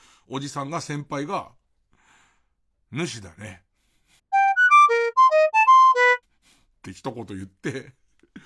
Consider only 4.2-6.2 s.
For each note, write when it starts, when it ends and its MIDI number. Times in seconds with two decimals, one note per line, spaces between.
4.32 4.51 79
4.56 4.68 90
4.70 4.85 86
4.89 5.09 70
5.16 5.29 84
5.30 5.45 75
5.53 5.63 81
5.67 5.91 84
5.94 6.12 71